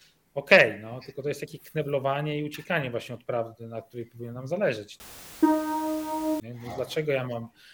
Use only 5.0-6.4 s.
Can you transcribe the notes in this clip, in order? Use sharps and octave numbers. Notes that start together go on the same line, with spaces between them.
D#4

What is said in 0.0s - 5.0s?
okej, okay, no, tylko to jest takie kneblowanie i uciekanie właśnie od prawdy, na której powinno nam zależeć.